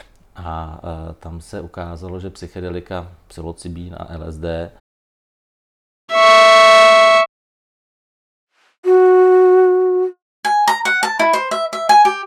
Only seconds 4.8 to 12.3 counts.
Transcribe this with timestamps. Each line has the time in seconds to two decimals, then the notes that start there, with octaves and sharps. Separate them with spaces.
6.13 E5 C#6
8.85 F#4
10.45 G#5
10.68 A#5
10.85 F#5
11.03 A5
11.19 E4
11.33 C5
11.51 E5
11.73 E5
11.89 G#5
12.05 G4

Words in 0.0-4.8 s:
A, a tam se ukázalo, že psychedelika, psilocybín a LSD